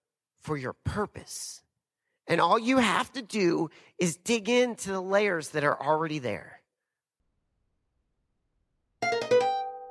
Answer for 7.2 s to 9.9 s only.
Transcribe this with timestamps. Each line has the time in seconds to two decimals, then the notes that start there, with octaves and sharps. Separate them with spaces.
9.02 F5
9.12 A#4
9.21 D#5
9.31 B4
9.40 G5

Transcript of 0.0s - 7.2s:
for your purpose. And all you have to do is dig into the layers that are already there.